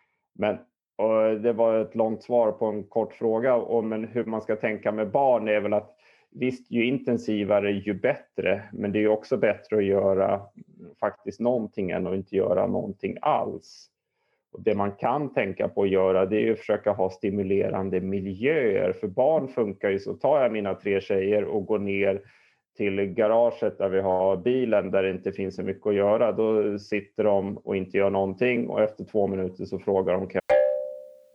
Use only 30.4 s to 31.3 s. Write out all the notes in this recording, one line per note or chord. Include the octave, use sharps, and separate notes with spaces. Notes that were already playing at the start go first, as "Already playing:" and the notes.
C5 D5 G5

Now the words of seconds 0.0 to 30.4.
Men och det var ett långt svar på en kort fråga om hur man ska tänka med barn är väl att visst, ju intensivare ju bättre. Men det är också bättre att göra faktiskt någonting än att inte göra någonting alls. Och det man kan tänka på att göra det är att försöka ha stimulerande miljöer. För barn funkar ju så. Tar jag mina tre tjejer och går ner till garaget där vi har bilen där det inte finns så mycket att göra. Då sitter de och inte gör någonting och efter två minuter så frågar de kan